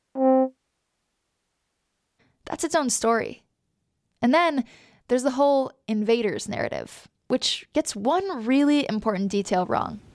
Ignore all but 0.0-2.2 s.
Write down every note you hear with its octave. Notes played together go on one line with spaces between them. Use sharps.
C4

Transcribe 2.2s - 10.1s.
That's its own story. And then there's the whole invaders narrative, which gets one really important detail wrong.